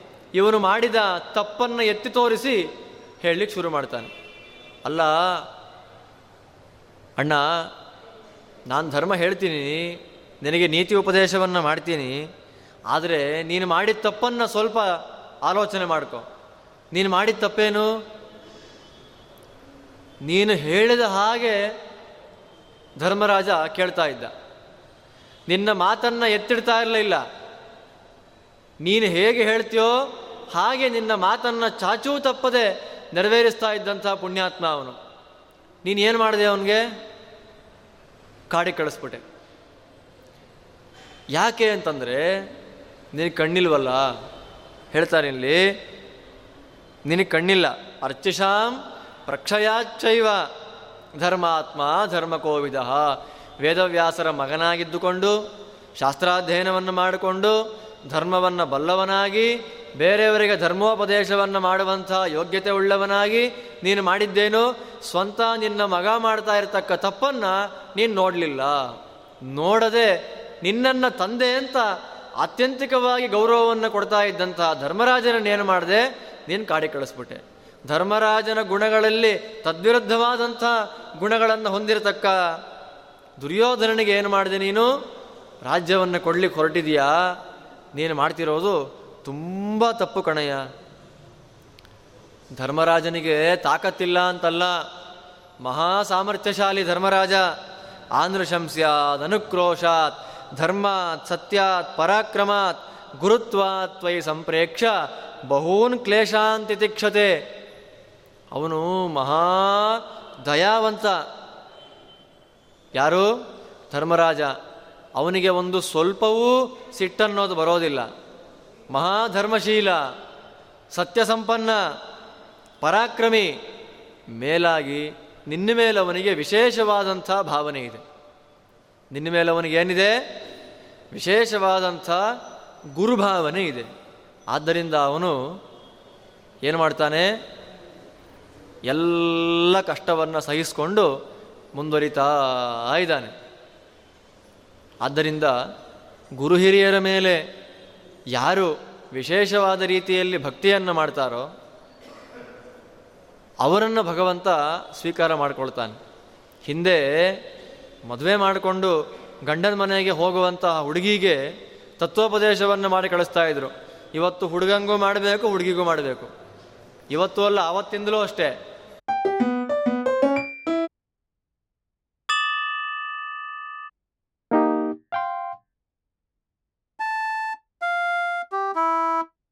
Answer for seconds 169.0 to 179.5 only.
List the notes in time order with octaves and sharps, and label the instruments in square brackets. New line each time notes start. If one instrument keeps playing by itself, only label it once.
[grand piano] G5
G4
B3
D5
B3
C5
C#4
D7
E4
[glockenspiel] D6 D#6 A6 E7 F#7
[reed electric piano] A#3 D#4 G4
F5 G5 C6
[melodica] A5
F5
G4
E4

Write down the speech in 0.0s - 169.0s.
ಇವನು ಮಾಡಿದ ತಪ್ಪನ್ನು ಎತ್ತಿ ತೋರಿಸಿ ಹೇಳಲಿಕ್ಕೆ ಶುರು ಮಾಡ್ತಾನೆ. ಅಲ್ಲ, ಅಣ್ಣ, ನಾನು ಧರ್ಮ ಹೇಳ್ತೀನಿ, ನಿನಗೆ ನೀತಿ ಉಪದೇಶವನ್ನು ಮಾಡ್ತೀನಿ, ಆದರೆ ನೀನು ಮಾಡಿದ ತಪ್ಪನ್ನು ಸ್ವಲ್ಪ ಆಲೋಚನೆ ಮಾಡ್ಕೊ. ನೀನು ಮಾಡಿದ ತಪ್ಪೇನು? ನೀನು ಹೇಳಿದ ಹಾಗೆ ಧರ್ಮರಾಜ ಕೇಳ್ತಾ ಇದ್ದ. ನಿನ್ನ ಮಾತನ್ನು ಎತ್ತಿಡ್ತಾ ಇರಲಿಲ್ಲ. ನೀನು ಹೇಗೆ ಹೇಳ್ತೀಯೋ ಹಾಗೆ ನಿನ್ನ ಮಾತನ್ನು ಚಾಚೂ ತಪ್ಪದೆ ನೆರವೇರಿಸ್ತಾ ಇದ್ದಂಥ ಪುಣ್ಯಾತ್ಮ ಅವನು. ನೀನು ಏನು ಮಾಡಿದೆ ಅವನಿಗೆ? ಕಾಡಿ ಕಳಿಸ್ಬಿಟ್ಟೆ. ಯಾಕೆ ಅಂತಂದರೆ ನಿನಗೆ ಕಣ್ಣಿಲ್ವಲ್ಲ? ಹೇಳ್ತಾರೆ ಇಲ್ಲಿ ನಿನಗೆ ಕಣ್ಣಿಲ್ಲ. ಅರ್ಚಿಷಾಂ ಪ್ರಕ್ಷಯಾಚ್ಚೈವ ಧರ್ಮಾತ್ಮ ಧರ್ಮಕೋವಿದ. ವೇದವ್ಯಾಸರ ಮಗನಾಗಿದ್ದುಕೊಂಡು, ಶಾಸ್ತ್ರಾಧ್ಯಯನವನ್ನು ಮಾಡಿಕೊಂಡು, ಧರ್ಮವನ್ನು ಬಲ್ಲವನಾಗಿ, ಬೇರೆಯವರಿಗೆ ಧರ್ಮೋಪದೇಶವನ್ನು ಮಾಡುವಂಥ ಯೋಗ್ಯತೆ ಉಳ್ಳವನಾಗಿ ನೀನು ಮಾಡಿದ್ದೇನು, ಸ್ವಂತ ನಿನ್ನ ಮಗ ಮಾಡ್ತಾ ಇರತಕ್ಕ ತಪ್ಪನ್ನು ನೀನು ನೋಡಲಿಲ್ಲ. ನೋಡದೆ ನಿನ್ನನ್ನು ತಂದೆ ಅಂತ ಆತ್ಯಂತಿಕವಾಗಿ ಗೌರವವನ್ನು ಕೊಡ್ತಾ ಇದ್ದಂಥ ಧರ್ಮರಾಜನನ್ನೇನು ಮಾಡಿದೆ, ನೀನು ಕಾಡಿ ಕಳಿಸ್ಬಿಟ್ಟೆ. ಧರ್ಮರಾಜನ ಗುಣಗಳಲ್ಲಿ ತದ್ವಿರುದ್ಧವಾದಂಥ ಗುಣಗಳನ್ನು ಹೊಂದಿರತಕ್ಕ ದುರ್ಯೋಧನನಿಗೆ ಏನು ಮಾಡಿದೆ ನೀನು? ರಾಜ್ಯವನ್ನು ಕೊಡ್ಲಿಕ್ಕೆ ಹೊರಟಿದೆಯಾ. ನೀನು ಮಾಡ್ತಿರೋದು ತುಂಬ ತಪ್ಪು ಕಣಯ್ಯ. ಧರ್ಮರಾಜನಿಗೆ ತಾಕತ್ತಿಲ್ಲ ಅಂತಲ್ಲ. ಮಹಾ ಸಾಮರ್ಥ್ಯಶಾಲಿ ಧರ್ಮರಾಜ. ಆಂಧ್ರಶಂಸ್ಯಾತ್ ಅನುಕ್ರೋಶಾತ್, ಧರ್ಮಾತ್, ಸತ್ಯಾತ್, ಪರಾಕ್ರಮಾತ್ ಗುರುತ್ವಾತ್ವಯಿ ಸಂಪ್ರೇಕ್ಷ. ಬಹೂನ್ ಕ್ಲೇಶಾಂತಿ ತಿಕ್ಷತೆ. ಅವನು ಮಹಾ ದಯಾವಂತ. ಯಾರು? ಧರ್ಮರಾಜ. ಅವನಿಗೆ ಒಂದು ಸ್ವಲ್ಪವೂ ಸಿಟ್ಟನ್ನೋದು ಬರೋದಿಲ್ಲ. ಮಹಾಧರ್ಮಶೀಲ ಸತ್ಯಸಂಪನ್ನ, ಪರಾಕ್ರಮಿ, ಮೇಲಾಗಿ ನಿನ್ನ ಮೇಲೆ ಅವನಿಗೆ ವಿಶೇಷವಾದಂಥ ಭಾವನೆ ಇದೆ. ನಿನ್ನ ಮೇಲೆ ಅವನಿಗೆ ಏನಿದೆ? ವಿಶೇಷವಾದಂಥ ಗುರುಭಾವನೆ ಇದೆ. ಆದ್ದರಿಂದ ಅವನು ಏನು ಮಾಡ್ತಾನೆ? ಎಲ್ಲ ಕಷ್ಟವನ್ನು ಸಹಿಸಿಕೊಂಡು ಮುಂದುವರಿತಾ ಇದ್ದಾನೆ. ಆದ್ದರಿಂದ ಗುರು ಹಿರಿಯರ ಮೇಲೆ ಯಾರು ವಿಶೇಷವಾದ ರೀತಿಯಲ್ಲಿ ಭಕ್ತಿಯನ್ನು ಮಾಡ್ತಾರೋ ಅವರನ್ನು ಭಗವಂತ ಸ್ವೀಕಾರ ಮಾಡಿಕೊಳ್ತಾನೆ. ಹಿಂದೆ ಮದುವೆ ಮಾಡಿಕೊಂಡು ಗಂಡನ ಮನೆಗೆ ಹೋಗುವಂತಹ ಹುಡುಗಿಗೆ ತತ್ವೋಪದೇಶವನ್ನು ಮಾಡಿ ಕಳಿಸ್ತಾ ಇದ್ರು. ಇವತ್ತು ಹುಡುಗಂಗೂ ಮಾಡಬೇಕು, ಹುಡುಗಿಗೂ ಮಾಡಬೇಕು. ಇವತ್ತು ಅಲ್ಲ ಆವತ್ತಿಂದಲೂ ಅಷ್ಟೇ.